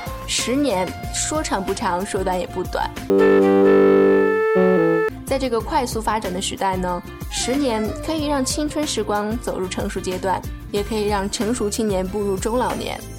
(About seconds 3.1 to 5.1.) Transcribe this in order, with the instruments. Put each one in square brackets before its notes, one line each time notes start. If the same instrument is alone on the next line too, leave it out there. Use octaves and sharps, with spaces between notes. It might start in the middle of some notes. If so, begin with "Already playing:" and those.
Already playing: [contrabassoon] G2
[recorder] A4
G4
A4
[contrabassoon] F#3
E3